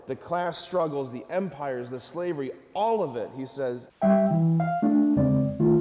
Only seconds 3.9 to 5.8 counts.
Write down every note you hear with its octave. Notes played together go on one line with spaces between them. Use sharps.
G3 E5 G5
E3
F5
A3 D4
E2 C#3 G#3 C4 D5
D#3 A3 F4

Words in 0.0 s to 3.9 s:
the class struggles, the empires, the slavery, all of it, he says,